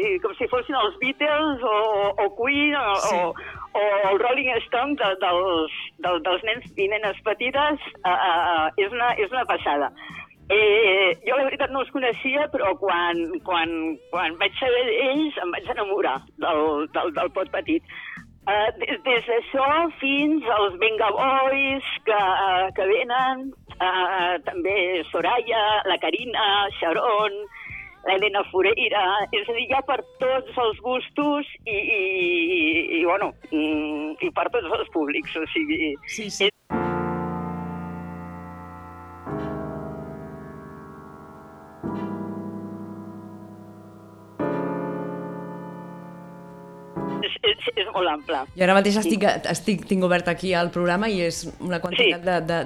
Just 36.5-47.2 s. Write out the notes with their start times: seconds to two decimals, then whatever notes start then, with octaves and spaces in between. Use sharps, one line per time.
36.70 F2 D3 F3 A#3
39.26 D2 C3 D#3 G#3
41.83 G#2 E3 G3 A#3
44.39 C#3 F3 A3 D4
46.96 C#3 E3 G3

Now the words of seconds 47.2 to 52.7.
És, és, és molt ample. I ara mateix estic, estic, tinc obert aquí al programa i és una quantitat sí.